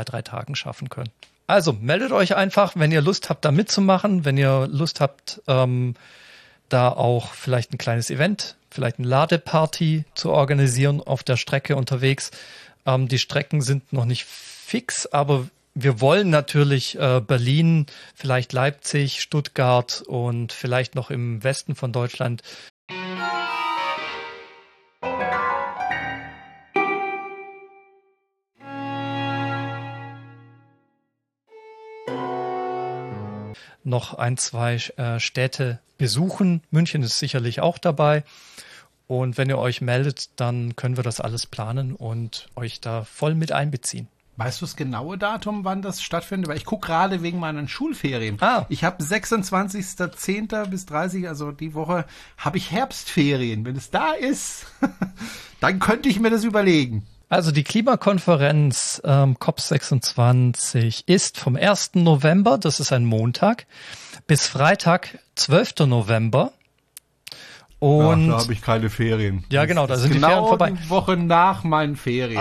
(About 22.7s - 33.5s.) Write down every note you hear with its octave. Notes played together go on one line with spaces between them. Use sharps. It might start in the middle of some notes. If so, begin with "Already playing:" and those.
F#3
F4 A#4 G#5 F6
E4
G5 A#5 D#6
C#5 D#5
G4 A#4
F2 B4 C5 G5 E7
G3 B4 F#5 G#6 C#7
C6 D6 F6 F#6 A6 B6
C#5 G#5 A#5 B5
F#5 G5
D#1 G5 G6 A#6 C#7 F7
G4
A#2 D#3 C#4
A4
C3 F#4 B4 C6
G#2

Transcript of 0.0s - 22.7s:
drei Tagen schaffen können. Also meldet euch einfach, wenn ihr Lust habt, da mitzumachen, wenn ihr Lust habt, ähm, da auch vielleicht ein kleines Event, vielleicht eine Ladeparty zu organisieren auf der Strecke unterwegs. Ähm, die Strecken sind noch nicht fix, aber wir wollen natürlich äh, Berlin, vielleicht Leipzig, Stuttgart und vielleicht noch im Westen von Deutschland